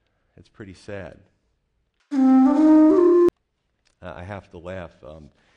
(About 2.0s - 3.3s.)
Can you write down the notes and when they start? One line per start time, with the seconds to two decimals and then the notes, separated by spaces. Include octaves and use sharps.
2.12 D4
2.16 C4
2.46 D4
2.55 D#4
2.90 G4
2.97 F4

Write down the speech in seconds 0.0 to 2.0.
It's pretty sad.